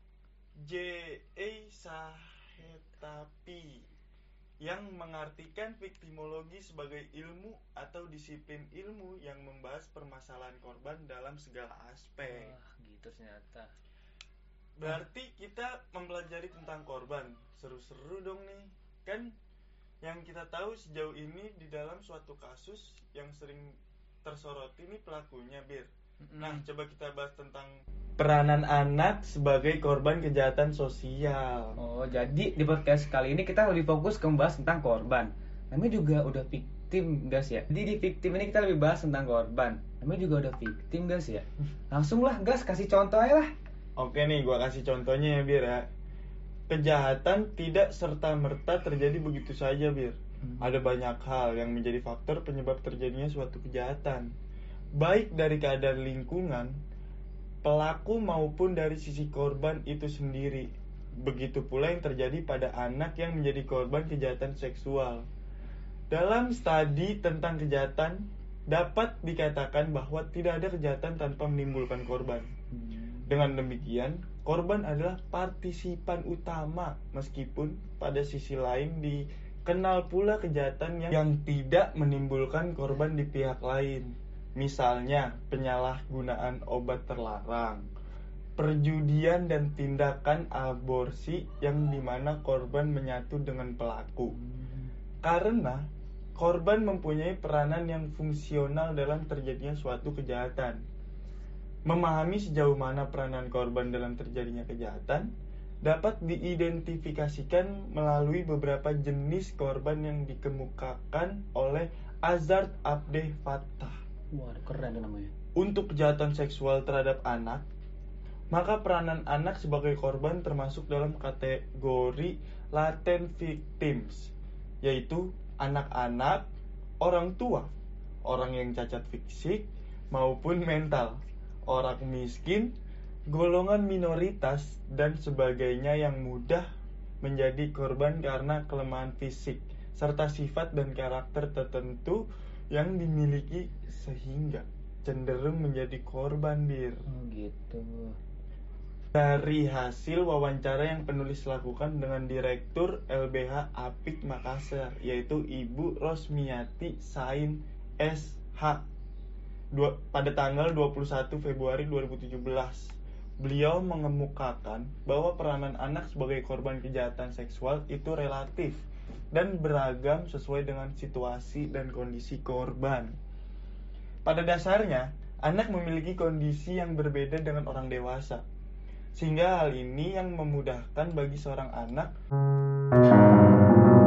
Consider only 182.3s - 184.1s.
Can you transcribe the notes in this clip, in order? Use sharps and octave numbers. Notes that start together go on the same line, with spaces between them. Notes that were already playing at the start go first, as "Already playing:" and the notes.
Already playing: C#3
B2
G#2
G2
G#2
A#2
B2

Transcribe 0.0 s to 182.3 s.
J.A. Sahetapi yang mengartikan viktimologi sebagai ilmu atau disiplin ilmu yang membahas permasalahan korban dalam segala aspek. Wah, gitu ternyata. Berarti kita mempelajari tentang korban. Seru-seru dong nih. Kan yang kita tahu sejauh ini di dalam suatu kasus yang sering tersoroti nih pelakunya, Bir. Nah, coba kita bahas tentang peranan anak sebagai korban kejahatan sosial. Oh, jadi di podcast kali ini kita lebih fokus ke membahas tentang korban. Namanya juga udah victim, guys ya. Jadi di victim ini kita lebih bahas tentang korban. Namanya juga udah victim, guys ya. Langsung lah, guys, kasih contoh aja lah. Oke nih, gua kasih contohnya ya, Bir ya. Kejahatan tidak serta-merta terjadi begitu saja, Bir. Hmm. Ada banyak hal yang menjadi faktor penyebab terjadinya suatu kejahatan. Baik dari keadaan lingkungan, pelaku maupun dari sisi korban itu sendiri. Begitu pula yang terjadi pada anak yang menjadi korban kejahatan seksual. Dalam studi tentang kejahatan, dapat dikatakan bahwa tidak ada kejahatan tanpa menimbulkan korban. Dengan demikian, korban adalah partisipan utama meskipun pada sisi lain dikenal pula kejahatan yang, yang tidak menimbulkan korban di pihak lain. Misalnya, penyalahgunaan obat terlarang, perjudian dan tindakan aborsi yang di mana korban menyatu dengan pelaku. Karena korban mempunyai peranan yang fungsional dalam terjadinya suatu kejahatan. Memahami sejauh mana peranan korban dalam terjadinya kejahatan dapat diidentifikasikan melalui beberapa jenis korban yang dikemukakan oleh Azard Abdeh Fattah. Wah, keren namanya. Untuk kejahatan seksual terhadap anak, maka peranan anak sebagai korban termasuk dalam kategori latent victims, yaitu anak-anak, orang tua, orang yang cacat fisik maupun mental, orang miskin, golongan minoritas dan sebagainya yang mudah menjadi korban karena kelemahan fisik serta sifat dan karakter tertentu yang dimiliki sehingga cenderung menjadi korban bir. Oh gitu. Dari hasil wawancara yang penulis lakukan dengan Direktur LBH Apik Makassar, yaitu Ibu Rosmiati Sain SH dua, pada tanggal 21 Februari 2017. Beliau mengemukakan bahwa peranan anak sebagai korban kejahatan seksual itu relatif dan beragam sesuai dengan situasi dan kondisi korban. Pada dasarnya, anak memiliki kondisi yang berbeda dengan orang dewasa sehingga hal ini yang memudahkan bagi seorang anak